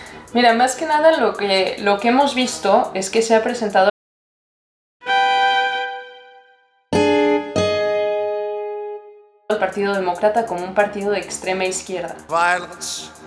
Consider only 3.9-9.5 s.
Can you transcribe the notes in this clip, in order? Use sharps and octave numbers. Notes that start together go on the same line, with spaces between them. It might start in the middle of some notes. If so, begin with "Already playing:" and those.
B4 G5
D4 G#4
G#4 D#5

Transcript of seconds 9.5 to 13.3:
al Partido Demócrata como un partido de extrema izquierda. Violence